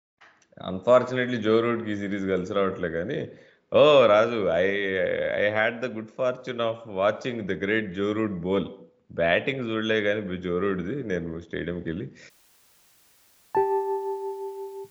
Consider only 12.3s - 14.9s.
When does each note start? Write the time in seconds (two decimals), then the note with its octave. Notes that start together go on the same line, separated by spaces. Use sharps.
13.55 G4 A5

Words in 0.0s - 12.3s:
అన్‌ఫార్చునేట్‌లీ జో రూట్‌కి ఈ సిరీస్ కలిసి రావట్లే కానీ ఓ Raju I I had the good fortune of watching the great Joe Root bowl. Batting చూడలే కానీ జో రూట్‌ది నేను స్టేడియంకెళ్ళి.